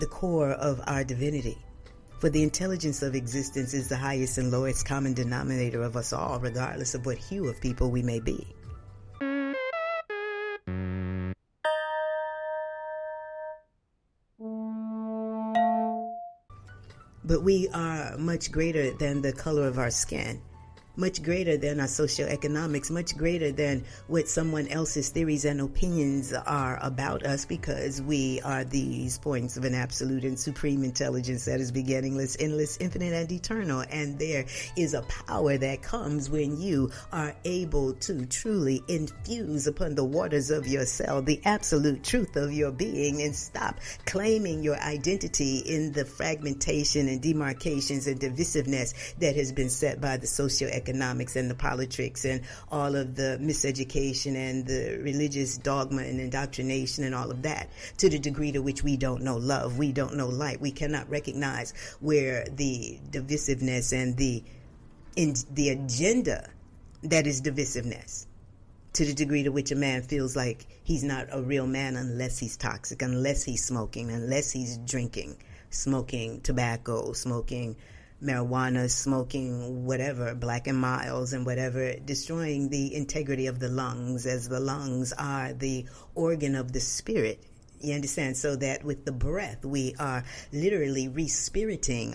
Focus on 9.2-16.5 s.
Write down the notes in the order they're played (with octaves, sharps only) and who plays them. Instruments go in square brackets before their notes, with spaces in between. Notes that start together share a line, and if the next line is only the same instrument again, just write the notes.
[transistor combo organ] C#4
C5
E5
G#4
F#2
[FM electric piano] D#5 A#5 G6 A6
[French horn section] A3
[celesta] F5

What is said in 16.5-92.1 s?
But we are much greater than the color of our skin much greater than our socioeconomics, much greater than what someone else's theories and opinions are about us because we are these points of an absolute and supreme intelligence that is beginningless, endless, infinite, and eternal. And there is a power that comes when you are able to truly infuse upon the waters of your cell the absolute truth of your being and stop claiming your identity in the fragmentation and demarcations and divisiveness that has been set by the socioeconomic economics and the politics and all of the miseducation and the religious dogma and indoctrination and all of that to the degree to which we don't know love, we don't know light, we cannot recognize where the divisiveness and the in the agenda that is divisiveness to the degree to which a man feels like he's not a real man unless he's toxic, unless he's smoking, unless he's drinking, smoking tobacco, smoking marijuana, smoking, whatever, Black and Milds and whatever, destroying the integrity of the lungs as the lungs are the organ of the spirit. You understand? So that with the breath, we are literally respiriting